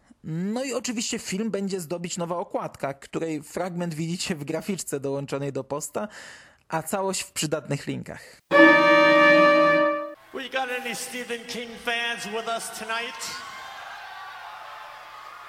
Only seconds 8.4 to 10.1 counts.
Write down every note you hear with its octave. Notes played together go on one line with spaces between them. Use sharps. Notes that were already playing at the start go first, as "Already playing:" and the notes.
D#4 D5